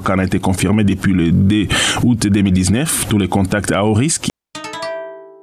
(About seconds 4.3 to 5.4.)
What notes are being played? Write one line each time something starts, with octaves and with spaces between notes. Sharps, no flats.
D#4
A4
E4
G4